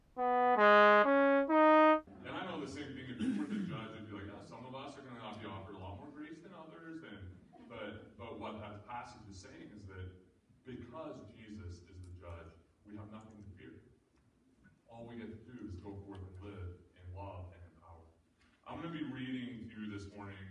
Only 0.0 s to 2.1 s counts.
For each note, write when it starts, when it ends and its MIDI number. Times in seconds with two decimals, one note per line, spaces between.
0.18 0.56 59
0.57 1.02 56
1.04 1.43 61
1.49 1.93 63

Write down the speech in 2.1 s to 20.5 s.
and I know the same thing. If you were the judge, it'd be like, oh, some of us are going to be offered a lot more grace than others. And but but what that passage is saying is that because Jesus is the judge, we have nothing to fear. All we get to do is go forth and live in love and in power. I'm going to be reading to you this morning.